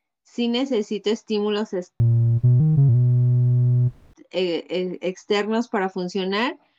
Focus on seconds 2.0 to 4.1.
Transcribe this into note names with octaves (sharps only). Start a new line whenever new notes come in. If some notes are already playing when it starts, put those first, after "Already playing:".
Already playing: A#2
B2
D#3
C#3
A#2
B2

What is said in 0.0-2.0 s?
si necesito estímulos eh,